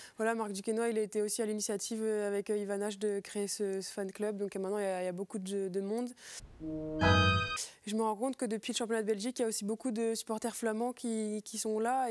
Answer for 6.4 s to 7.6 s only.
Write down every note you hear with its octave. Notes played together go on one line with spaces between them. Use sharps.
D#3
G#1 F#2 B4 E5 G#5 D#6 G6